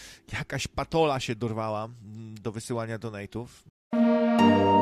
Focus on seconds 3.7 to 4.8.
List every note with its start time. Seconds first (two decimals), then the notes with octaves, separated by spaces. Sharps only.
3.93 A#3 D#5
4.39 G2 A#5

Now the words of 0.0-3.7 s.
Jakaś patola się dorwała mm, do wysyłania donatów.